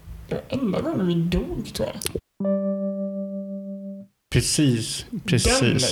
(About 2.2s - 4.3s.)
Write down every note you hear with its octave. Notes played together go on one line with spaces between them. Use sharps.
G3 D5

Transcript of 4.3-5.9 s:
Precis, precis.